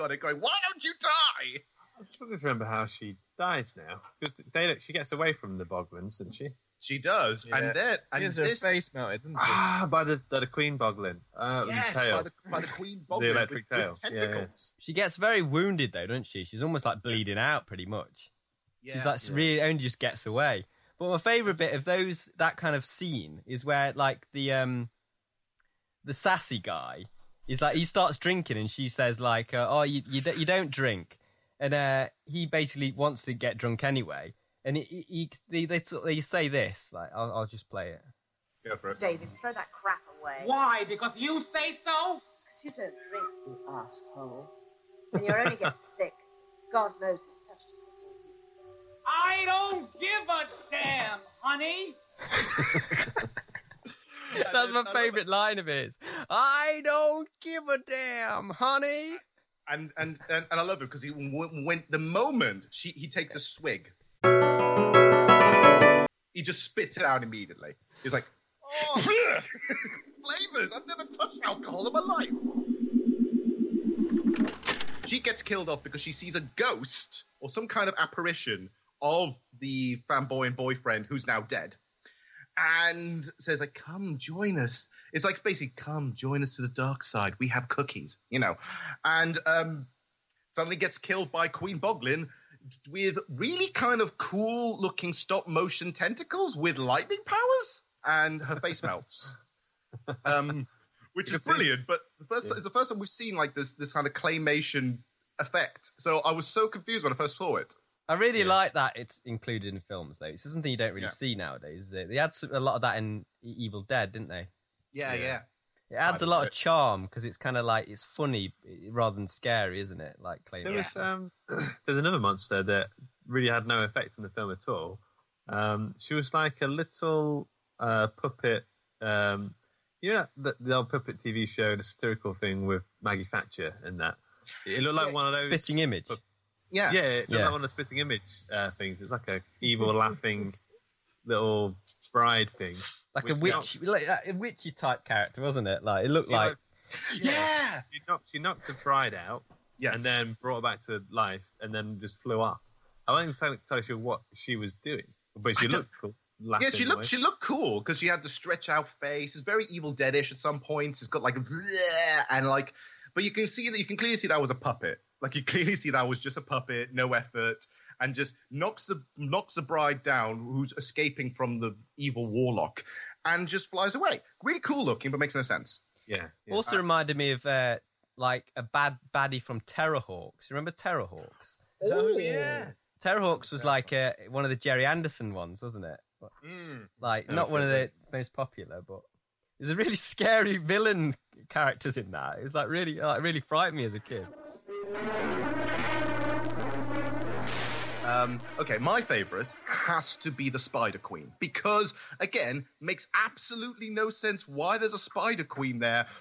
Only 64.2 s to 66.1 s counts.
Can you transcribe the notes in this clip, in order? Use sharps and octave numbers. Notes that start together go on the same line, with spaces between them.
B2 C#5 E5
D4
B3
G#3
B2 C#5 E5
D4
B3 C#5 E5
B4 D5
G#3
B4 D5
D3 C#5 E5
D3 B4 D5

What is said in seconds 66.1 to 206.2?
he just spits it out immediately. He's like, "Oh, flavors! I've never touched alcohol in my life." She gets killed off because she sees a ghost or some kind of apparition of the flamboyant boyfriend who's now dead, and says like, "Come join us." It's like basically, "Come join us to the dark side. We have cookies," you know, and um, suddenly gets killed by Queen Boglin with really kind of cool looking stop motion tentacles with lightning powers, and her face melts. Um, which is brilliant, but the first it's the first time we've seen like this this kind of claymation effect. So I was so confused when I first saw it. I really like that it's included in films, though. It's something you don't really Yeah. see nowadays. Is it? They had a lot of that in Evil Dead, didn't they? Yeah, yeah. It adds a lot of charm because it's kind of like it's funny rather than scary, isn't it? Like clay. There was um, there's another monster that really had no effect on the film at all. Um, she was like a little uh, puppet. Um, you know the, the old puppet TV show, the satirical thing with Maggie Thatcher and that. It looked like one of those Spitting image. Yeah, yeah, it looked Yeah. like one of the spitting image uh, things. It was like a evil laughing little bride thing, like a which witch, like a witchy type character, wasn't it? Like it looked You know, like Yeah. She knocked, she knocked the bride out Yes. and then brought her back to life and then just flew up. I wasn't entirely entirely sure what she was doing, but she I looked cool. Yeah, she away. looked she looked cool because she had the stretch out face. It's very Evil Deadish at some points. It's got like and like, but you can see that you can clearly see that was a puppet. Like you clearly see that was just a puppet, no effort, and just knocks the knocks the bride down who's escaping from the evil warlock, and just flies away. Really cool looking, but makes no sense. Yeah. also reminded me of uh, like a bad baddie from Terrahawks. You remember Terrahawks? Oh, yeah. Terrahawks was like uh, one of the Gerry Anderson ones, wasn't it? Mm. Like Oh, not one of the most popular, but there's a really scary villain characters in that. It was like really, like really frightened me as a kid. Um, okay, my favorite has to be the Spider Queen because, again, makes absolutely no sense why there's a Spider Queen there,